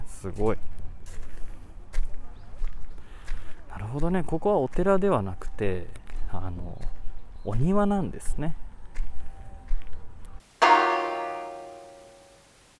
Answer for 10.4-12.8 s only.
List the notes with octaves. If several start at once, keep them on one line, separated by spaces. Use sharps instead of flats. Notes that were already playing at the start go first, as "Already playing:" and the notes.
D#3 F#3 F4 G4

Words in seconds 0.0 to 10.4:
すごい。なるほどね。ここはお寺ではなくてあのお庭なんですね。